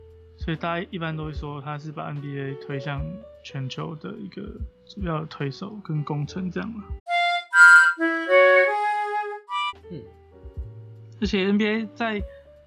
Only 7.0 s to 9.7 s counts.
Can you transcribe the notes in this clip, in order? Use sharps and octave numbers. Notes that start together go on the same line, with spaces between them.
F5
B5 F6 G6
E4
F#4 C#5
G#4
B5 D6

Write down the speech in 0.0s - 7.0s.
所以大家一般都会说他是把 NBA 推向 全球的一个主要的推手跟功臣这样嘛。